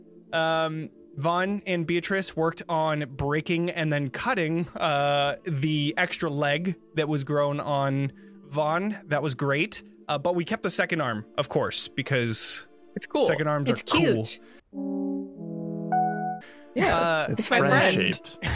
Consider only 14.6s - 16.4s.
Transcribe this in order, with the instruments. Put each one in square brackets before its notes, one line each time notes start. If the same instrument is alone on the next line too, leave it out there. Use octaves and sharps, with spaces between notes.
[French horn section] G3 C#4
E3 G#3
[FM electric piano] F#5